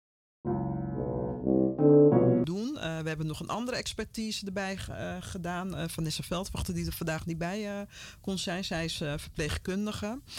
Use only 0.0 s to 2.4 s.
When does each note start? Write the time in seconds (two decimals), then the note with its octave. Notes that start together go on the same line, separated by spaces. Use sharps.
0.45 F#1 C#2
0.94 B1
1.43 C2
1.78 D3 C4 D#4 G5
2.12 C2 B2 F3 C#5